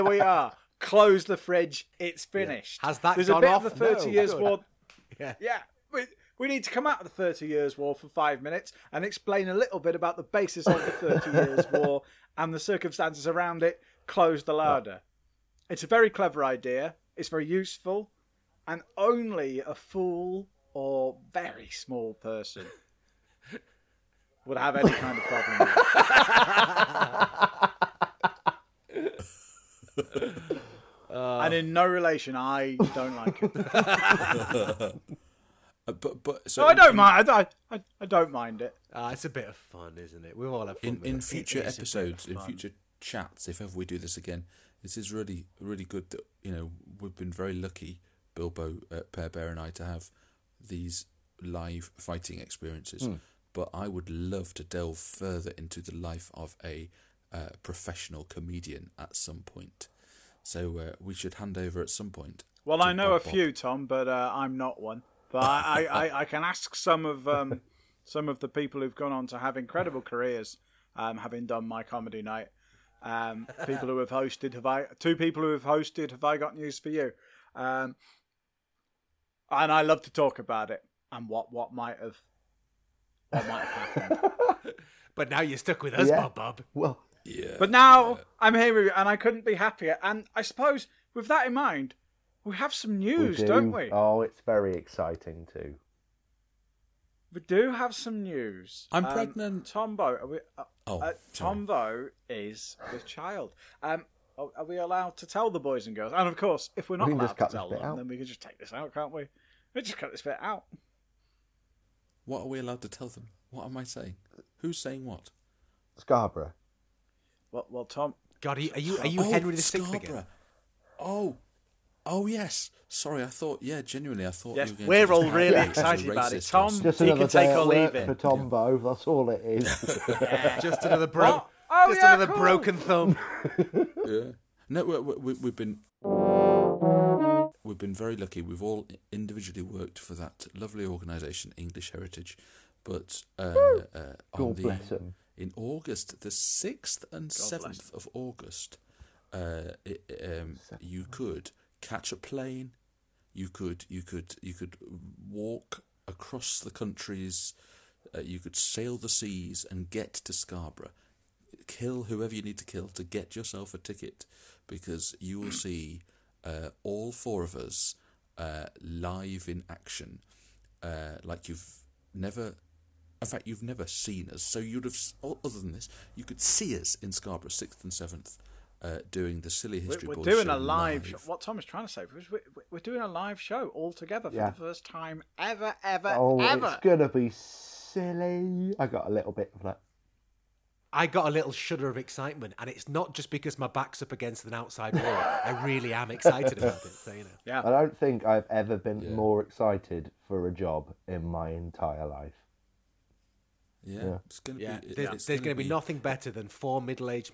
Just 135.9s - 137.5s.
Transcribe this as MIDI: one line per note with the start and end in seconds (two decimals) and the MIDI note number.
136.05 136.73 35
136.05 136.73 43
136.05 136.73 47
136.05 136.73 50
136.05 136.73 53
136.05 136.73 55
136.80 137.16 52
136.80 137.16 54
137.17 137.41 50
137.17 137.41 63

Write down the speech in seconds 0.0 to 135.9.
we are. Close the fridge it's finished. Has that there's gone a bit off? of the 30 No, years good. war yeah. yeah, we, need to come out of the Thirty Years' War for five minutes and explain a little bit about the basis of the Thirty Years' War and the circumstances around it. Close the larder. It's a very clever idea. It's very useful, and only a fool or very small person would have any kind of problem with it. and in no relation, I don't like it. Uh, but but so No, I don't in- mind. I, I, I don't mind it. Ah, it's a bit of fun, isn't it? We've all had fun in, in future is a bit of episodes, in future chats, if ever we do this again, this is really really good. That you know we've been very lucky, Bilbo, uh, Pear Bear, and I, to have these live fighting experiences. But I would love to delve further into the life of a uh, professional comedian at some point. So uh, we should hand over at some point. Well, I know a Bob Bob. few, Tom, but uh, I'm not one. But I, I, I, I can ask some of um, some of the people who've gone on to have incredible careers, um, having done my comedy night. Um, people who have hosted, have I? Two people who have hosted. Have I got news for you? Um, and I love to talk about it and what what might have what might have happened. But now you're stuck with us, Yeah. Bob Bob. Well, Yeah. But now I'm here with you, and I couldn't be happier. And I suppose with that in mind, we have some we news, do. not we? Oh, it's very exciting too. We do have some news. I'm Um, pregnant. Tombo, are we, uh, Oh, uh. Tombo is with child. Um, are, are we allowed to tell the boys and girls? And of course, if we're not We can allowed just to cut this tell bit them, out. then we can just take this out, can't we? We just cut this bit out. What are we allowed to tell them? What am I saying? Who's saying what? Scarborough. Well, well, Tom. God, are you are you, are you Oh, Henry the Sixth again? Oh, oh yes. Sorry, I thought. Yeah, genuinely, I thought. Yes, you were we're all just really make me as a excited about it. Tom. Just He another can take day or at leave work it. for Tombo. That's all it is. Just another bro. Oh, just yeah, another cool. broken thumb. Yeah. No, we, we, we've been